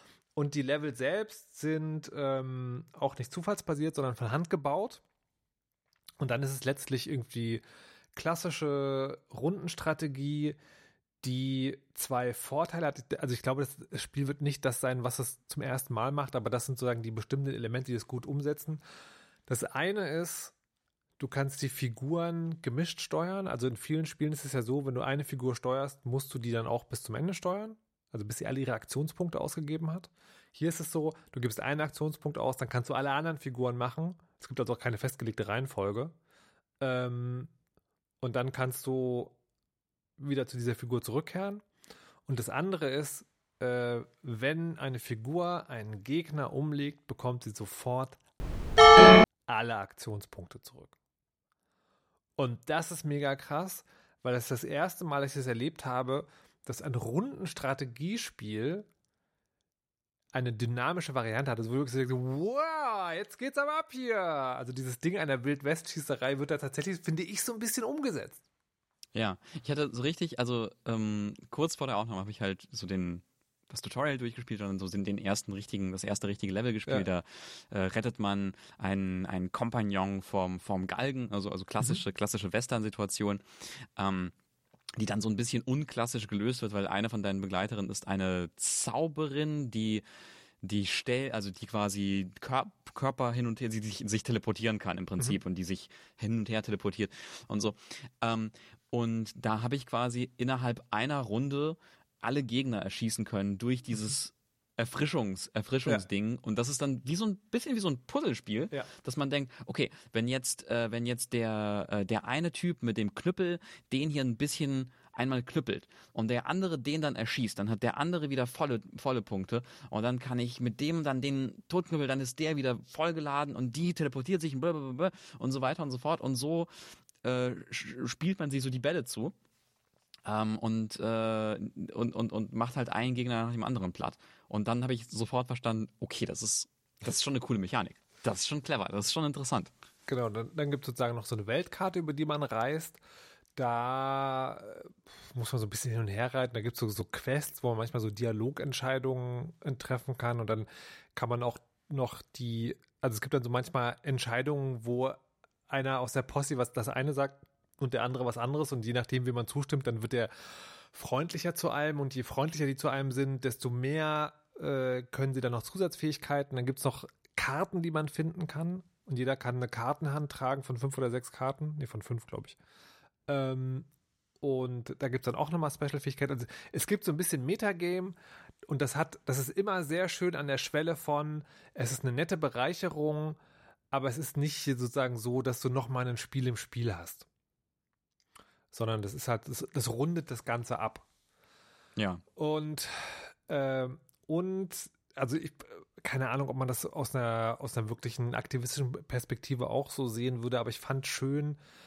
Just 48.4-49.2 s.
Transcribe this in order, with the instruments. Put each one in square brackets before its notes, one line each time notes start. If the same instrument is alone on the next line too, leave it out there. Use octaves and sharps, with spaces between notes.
[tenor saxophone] A4 [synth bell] F5 G#5 D6
[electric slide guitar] F3 F#3 A3 [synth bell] E5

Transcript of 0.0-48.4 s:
Und die Level selbst sind ähm, auch nicht zufallsbasiert, sondern von Hand gebaut. Und dann ist es letztlich irgendwie klassische Rundenstrategie, die zwei Vorteile hat. Also ich glaube, das Spiel wird nicht das sein, was es zum ersten Mal macht, aber das sind sozusagen die bestimmten Elemente, die es gut umsetzen. Das eine ist, du kannst die Figuren gemischt steuern. Also in vielen Spielen ist es ja so, wenn du eine Figur steuerst, musst du die dann auch bis zum Ende steuern. Also bis sie alle ihre Aktionspunkte ausgegeben hat. Hier ist es so, du gibst einen Aktionspunkt aus, dann kannst du alle anderen Figuren machen. Es gibt also auch keine festgelegte Reihenfolge. Ähm, und dann kannst du wieder zu dieser Figur zurückkehren. Und das andere ist, äh, wenn eine Figur einen Gegner umlegt, bekommt sie sofort